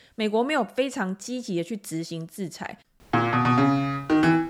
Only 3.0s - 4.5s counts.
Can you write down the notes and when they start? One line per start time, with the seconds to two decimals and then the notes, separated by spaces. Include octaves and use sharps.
3.13 A#2
3.33 B2
3.45 B2
3.58 C#3
4.10 D#3
4.23 E3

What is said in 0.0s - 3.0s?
美国没有非常积极的去执行制裁，